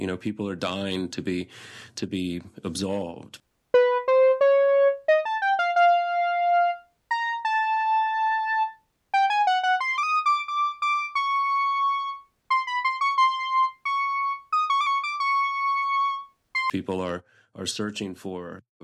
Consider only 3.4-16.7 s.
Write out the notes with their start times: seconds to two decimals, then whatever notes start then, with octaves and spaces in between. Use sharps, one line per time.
3.74 B4
4.08 C5
4.41 C#5
5.08 D#5
5.25 A5
5.42 G5
5.59 F5
5.76 F5
7.11 A#5
7.45 A5
9.14 G5
9.30 G#5
9.47 F#5
9.63 F#5
9.81 C6
9.98 D6
10.03 D#6
10.26 D6
10.48 D6
10.82 D6
11.15 C#6
12.50 C6
12.67 B5
12.85 C6
13.01 C#6
13.18 C6
13.85 C#6
14.53 D#6
14.70 C#6
14.81 D6
14.86 C#6
15.04 D6
15.20 C#6
16.55 C6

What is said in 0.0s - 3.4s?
You know, people are dying to be to be absolved.